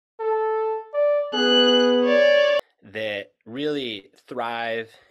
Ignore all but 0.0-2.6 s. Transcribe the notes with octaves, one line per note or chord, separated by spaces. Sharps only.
A4
D5
B3 G#4 F#6
C#5 D5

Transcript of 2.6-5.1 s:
that really thrive